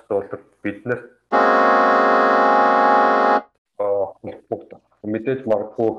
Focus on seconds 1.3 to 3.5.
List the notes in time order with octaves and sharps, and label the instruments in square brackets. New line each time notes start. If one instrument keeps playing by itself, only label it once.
[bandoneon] G#3 A#3 C4 C#4 F#4 G#4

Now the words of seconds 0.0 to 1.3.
болдог биднэрт